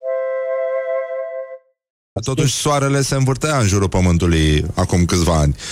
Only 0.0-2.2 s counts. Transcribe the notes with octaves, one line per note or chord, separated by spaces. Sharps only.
C5 E5